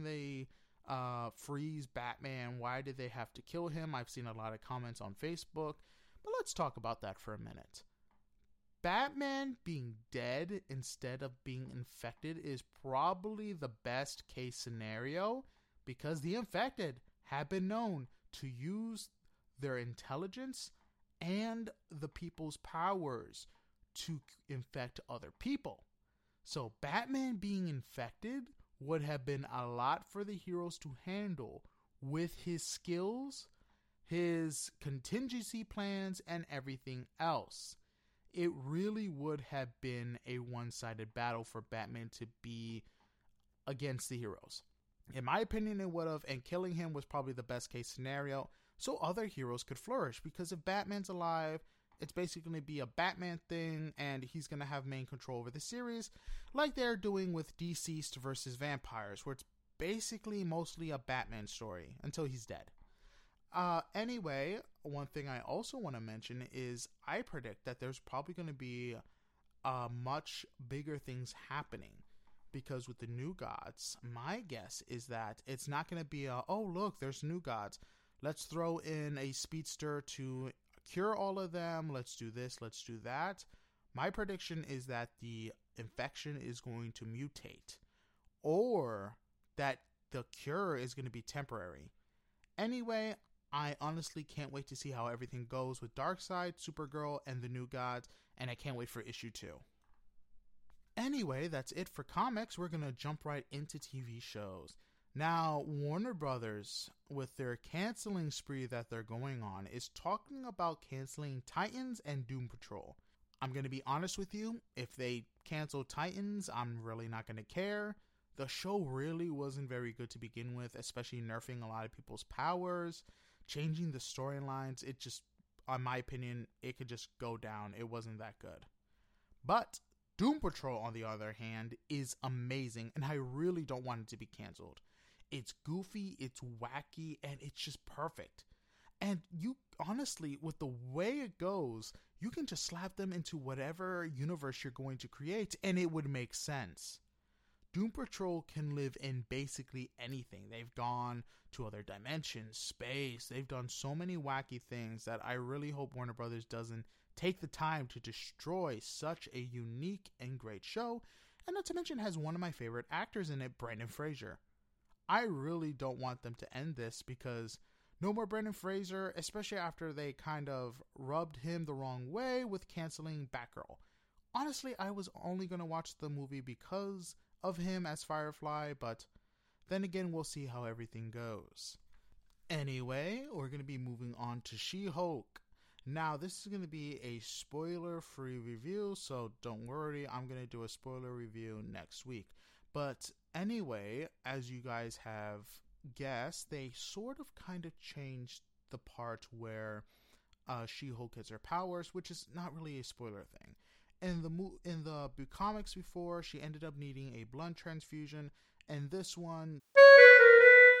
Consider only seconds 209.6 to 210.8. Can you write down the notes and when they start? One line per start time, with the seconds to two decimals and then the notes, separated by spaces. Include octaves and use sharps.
209.77 C#5
209.98 B4
210.19 A#4
210.40 B4